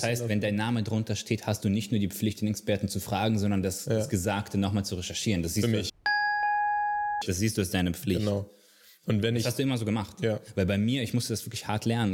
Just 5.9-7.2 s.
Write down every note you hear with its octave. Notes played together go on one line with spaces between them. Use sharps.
G#5 G#6
G#5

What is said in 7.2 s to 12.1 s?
Du, das siehst du als deine Pflicht. Genau. Und wenn das ich, hast du immer so gemacht. Ja. Weil bei mir, ich musste das wirklich hart lernen.